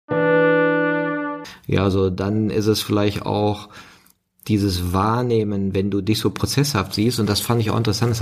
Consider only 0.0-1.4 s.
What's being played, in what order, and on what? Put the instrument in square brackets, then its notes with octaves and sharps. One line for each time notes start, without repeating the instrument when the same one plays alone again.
[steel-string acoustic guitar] E3 [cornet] D4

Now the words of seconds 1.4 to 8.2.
Ja, also dann ist es vielleicht auch dieses Wahrnehmen, wenn du dich so prozesshaft siehst, und das fand ich auch interessant, das